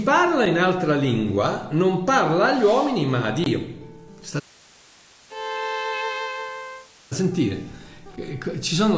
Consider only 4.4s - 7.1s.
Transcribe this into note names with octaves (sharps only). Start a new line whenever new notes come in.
A4 C5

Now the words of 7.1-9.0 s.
a sentire? Ci sono